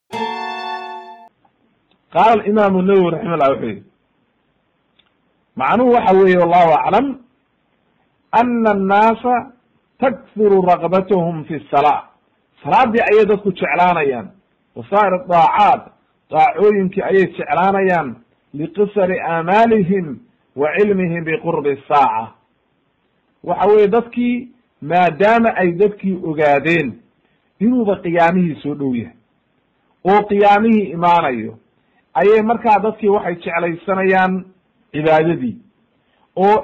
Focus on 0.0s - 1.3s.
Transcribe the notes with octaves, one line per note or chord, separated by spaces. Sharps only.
A#3 F#4 A5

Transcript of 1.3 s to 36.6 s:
qaala imaamu nawowi raximahullah wuxuu yihi macnuhu waxa weeye wallahu aclam ana annaasa takthuru raqbatahum fi salaa salaadii ayay dadku jeclaanayaan wasaa'ir daacaat daacooyinkii ayay jeclaanayaan liqisari aamaalihim wa cilmihim biqurbi saaca waxa weye dadkii maadaama ay dadkii ogaadeen inuuba qiyaamihii soo dhow yahay oo qiyaamihii imaanayo ayay markaa dadkii waxay jeclaysanayaan cibaadadii oo